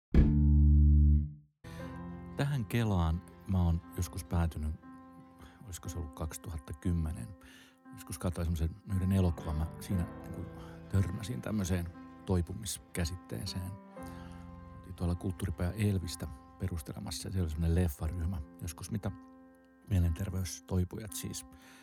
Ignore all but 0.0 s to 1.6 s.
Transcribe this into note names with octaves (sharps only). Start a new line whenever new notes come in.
D2 D4